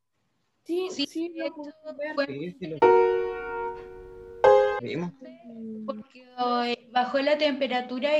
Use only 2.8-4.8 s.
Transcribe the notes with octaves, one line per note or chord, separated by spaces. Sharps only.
F#4 A#4
G#4 C5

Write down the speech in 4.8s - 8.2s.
vimos. Porque eh, bajó la temperatura